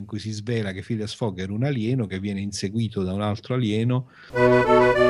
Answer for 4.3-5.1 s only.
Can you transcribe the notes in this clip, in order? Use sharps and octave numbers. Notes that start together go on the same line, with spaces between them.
B2 B4
B4
B2 A4
B4
B2 D5